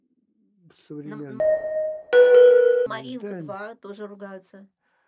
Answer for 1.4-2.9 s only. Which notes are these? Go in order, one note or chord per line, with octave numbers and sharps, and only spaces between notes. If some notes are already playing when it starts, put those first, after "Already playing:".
Already playing: D#5
B4
A#4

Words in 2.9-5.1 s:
Маринка 2 тоже ругаются.